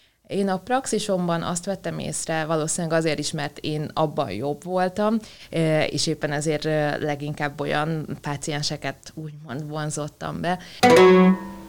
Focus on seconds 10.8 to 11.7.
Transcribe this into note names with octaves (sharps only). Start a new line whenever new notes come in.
B3
E3
F#3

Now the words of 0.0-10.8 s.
Én a praxisomban azt vettem észre, valószínűleg azért is, mert én abban jobb voltam, e, és éppen ezért e, leginkább olyan pácienseket úgymond vonzottam be,